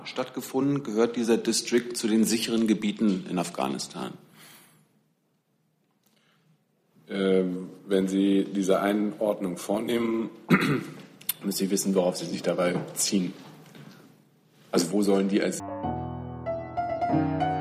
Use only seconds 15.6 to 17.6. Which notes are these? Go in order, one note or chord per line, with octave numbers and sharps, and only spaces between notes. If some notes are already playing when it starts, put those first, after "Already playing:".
Already playing: G2 F5
C#5
E2 B2 F#5
E5
F5
E5
F5
F#2 D#3
F#5